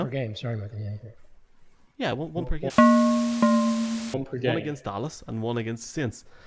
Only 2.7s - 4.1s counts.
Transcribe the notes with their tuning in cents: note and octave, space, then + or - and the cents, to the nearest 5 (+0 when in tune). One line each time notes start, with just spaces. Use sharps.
A#3 +15
A#3 -45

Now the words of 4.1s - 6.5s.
one per game. One against Dallas and one against the Saints.